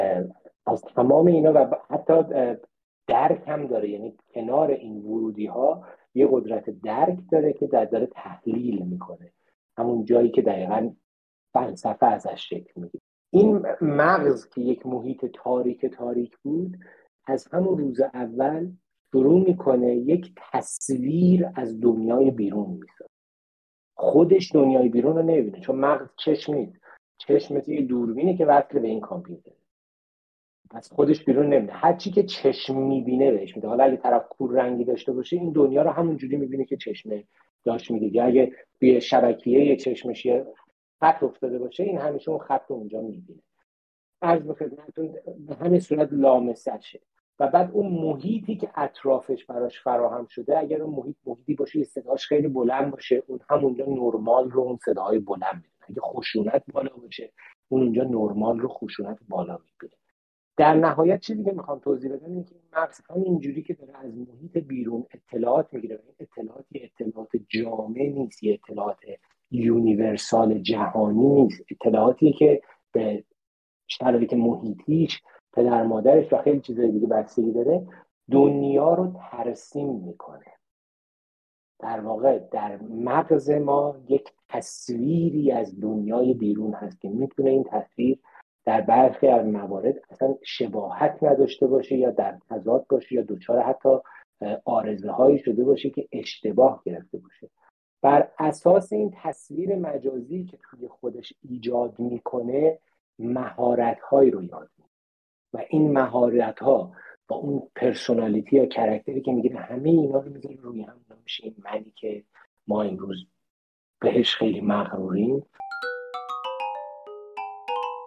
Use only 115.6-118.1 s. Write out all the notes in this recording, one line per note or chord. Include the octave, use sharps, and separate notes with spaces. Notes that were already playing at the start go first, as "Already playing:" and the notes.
Already playing: G5
F6
B4 E6 F#6
F#5 D6 E6
C#6 D#6
C5 A5 B5
G#5 A#5
D5
G#4
G5 A5 B5
B4 G#5 A#5
C6
A5 B5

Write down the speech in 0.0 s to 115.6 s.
از تمام اینا و حتی درک هم داره. یعنی کنار این ورودی ها یه قدرت درک داره که در داره تحلیل می‌کنه. همون جایی که دقیقا فلسفه ازش شکل می‌گیره. این مغز که یک محیط تاریک تاریک بود از همون روز اول شروع می‌کنه یک تصویر از دنیای بیرون می‌سازه خودش دنیای بیرون رو نمی‌بینه چون مغز چشم نیست چشم یه دوربینه که وصل به این کامپیوتر از خودش بیرون نمیده. هر چی که چشم می‌بینه بهش میده. حالا اگه طرف کور رنگی داشته باشه این دنیا رو همونجوری می‌بینه که چشم داشت میده. اگه توی شبکیه یه چشمش یه خط افتاده باشه این همیشه اون خط رو اونجا می‌بینه. عرض به خدمتتون به همین صورت لامسشه. و بعد اون محیطی که اطرافش براش فراهم شده اگر اون محیط محیطی باشه صداش خیلی بلند باشه. اون همونجا نرمال رو اون صداهای بلند می‌دونه اگه خشونت بالا باشه اون اونجا نرمال رو خشونت بالا می‌بینه. در نهایت چیزی که می‌خوام توضیح بدم اینه که مغز همینجوری که داره از محیط بیرون اطلاعات می‌گیره این اطلاعات اطلاعات جامع نیست یه اطلاعات یونیورسال جهانی نیست. اطلاعاتی که به شرایط محیطیش پدر مادرش و خیلی چیزای دیگه بستگی داره دنیا رو ترسیم می‌کنه. در واقع در مغز ما یک تصویری از دنیای بیرون هست که می‌تونه این تصویر در برخی از موارد اصلا شباهت نداشته باشه یا در تضاد باشه یا دچار حتی آرزه هایی شده باشه که اشتباه گرفته باشه. بر اساس این تصویر مجازی که توی خودش ایجاد می‌کنه مهارت هایی رو یاد می‌کنه و این مهارت ها با اون پرسونالیتی یا کرکتری که می‌گیره همه اینا رو می‌ذاره روی هم. میشه این منی که ما امروز بهش خیلی مغروریم.